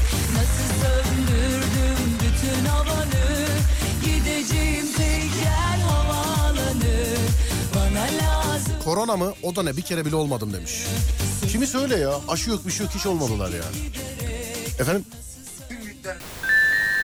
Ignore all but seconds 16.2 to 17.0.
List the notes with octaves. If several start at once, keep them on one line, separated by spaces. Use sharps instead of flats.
G6
A6
A#6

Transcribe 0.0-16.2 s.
nasıl söndürdüm bütün havanı Gideceğim tek yer havaalanı Bana lazım Korona mı? O da ne? Bir kere bile olmadım demiş. Kimi söyle ya? Aşı yok bir şey yok hiç olmadılar yani. Efendim?